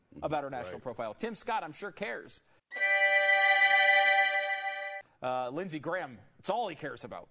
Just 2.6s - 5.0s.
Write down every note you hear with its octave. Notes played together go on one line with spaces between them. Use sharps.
D5 G5 B6